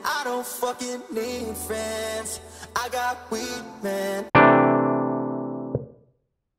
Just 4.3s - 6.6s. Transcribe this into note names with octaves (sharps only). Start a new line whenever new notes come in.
C3 E3 A3 D4 G5